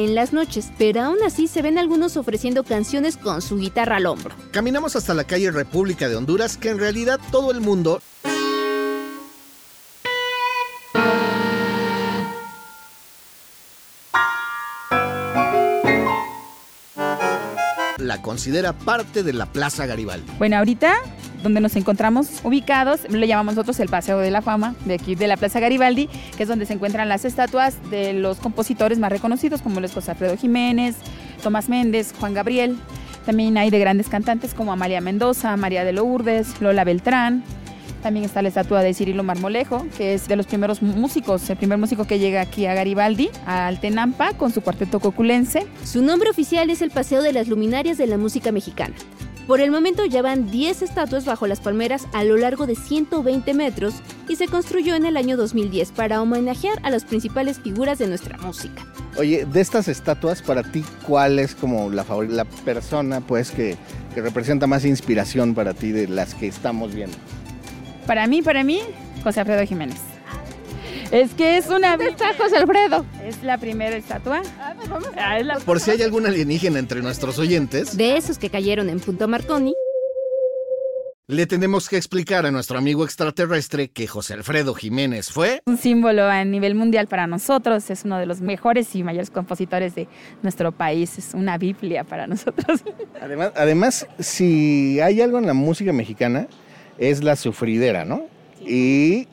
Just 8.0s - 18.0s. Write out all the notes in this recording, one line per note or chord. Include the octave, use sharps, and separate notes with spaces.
C#4 D#4 G#4
B4
G3 A3 A#3 D#4 A#4 A5 F6
A#5 C6 D6 F6 G#6 A#6
G1 B4 F#5 E6 G#6 D7
B1 F5 G#5 C#6 D7
F#4 G#4 F5
E1 A3 C#4 G#5 A#6 C7
A5 A#5 C6
D3 G3 D4
D3 F#3 G3 A#4 G#5
A2 G#3
F5 G#5
E4 C5 B5